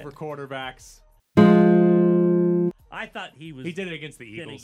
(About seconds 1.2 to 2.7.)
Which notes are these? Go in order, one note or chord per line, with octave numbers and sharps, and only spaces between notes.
F3 G#3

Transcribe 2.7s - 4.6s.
I thought he was. He did it against the Eagles.